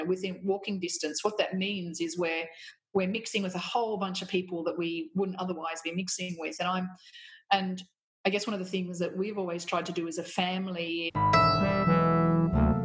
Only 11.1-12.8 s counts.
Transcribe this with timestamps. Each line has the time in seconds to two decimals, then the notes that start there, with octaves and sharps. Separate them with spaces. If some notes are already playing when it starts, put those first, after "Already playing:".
11.15 G#1 B5 B6
11.33 E1 G#3 E5 E6
11.61 G3 G6
11.87 E3 F#3 G#3
12.53 D2 C3 A3 A#3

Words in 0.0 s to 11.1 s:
know within walking distance what that means is we're we're mixing with a whole bunch of people that we wouldn't otherwise be mixing with. And i'm and i guess one of the things that we've always tried to do as a family